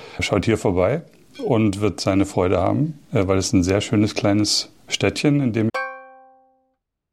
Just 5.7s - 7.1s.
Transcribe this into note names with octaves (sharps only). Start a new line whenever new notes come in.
C4 G5 C#6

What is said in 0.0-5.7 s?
schaut hier vorbei und wird seine Freude haben, äh, weil es ein sehr schönes kleines Städtchen, in dem